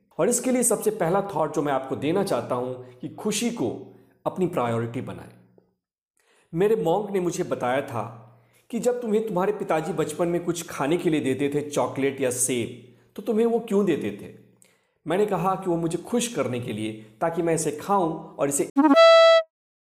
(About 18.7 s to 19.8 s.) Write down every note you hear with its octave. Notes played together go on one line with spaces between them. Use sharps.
C#4
D#4
C#4
E5